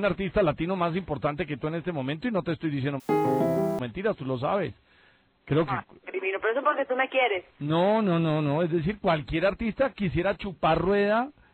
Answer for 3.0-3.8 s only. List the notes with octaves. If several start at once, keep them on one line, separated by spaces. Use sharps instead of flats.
D#3 G#4
C3
E2 E4
G3